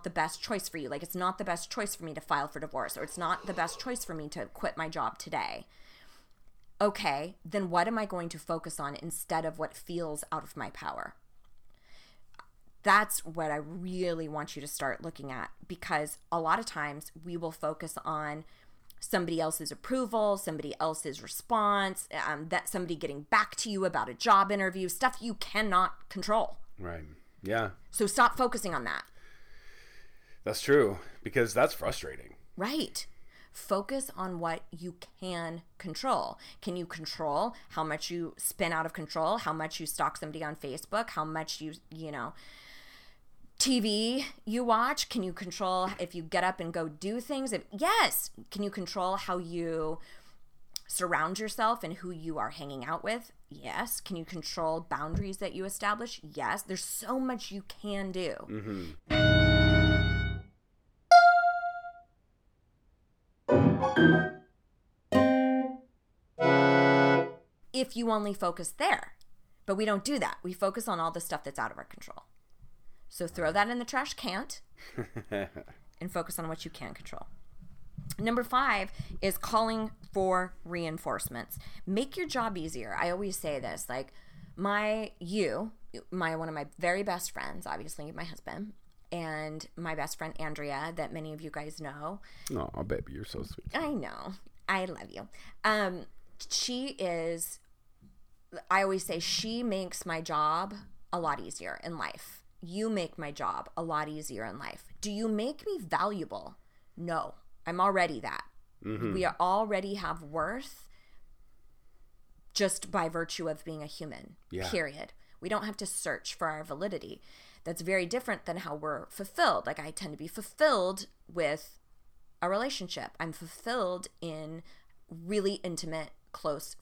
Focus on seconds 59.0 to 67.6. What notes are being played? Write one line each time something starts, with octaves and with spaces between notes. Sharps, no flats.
B1 E2 G2 G3 D#4 F#5
F5
G#1 A#2 C#3 G4 B4 D5
F2
C5 F#5 G#5 C#6
F1 E2 E3 A#3 D#4 G6
F#4 D#5
C4 D#5
C#3 F3 B4 E5 F#5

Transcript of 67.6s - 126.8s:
if you only focus there. But we don't do that. We focus on all the stuff that's out of our control. So throw that in the trash, can't, and focus on what you can control. Number five is calling for reinforcements. Make your job easier. I always say this like, my, you, my, one of my very best friends, obviously my husband, and my best friend Andrea, that many of you guys know. Oh, baby, you're so sweet. I know. I love you. Um, she is, I always say, she makes my job a lot easier in life. You make my job a lot easier in life. Do you make me valuable? No, I'm already that. Mm-hmm. We already have worth just by virtue of being a human, Yeah. period. We don't have to search for our validity. That's very different than how we're fulfilled. Like, I tend to be fulfilled with a relationship, I'm fulfilled in really intimate, close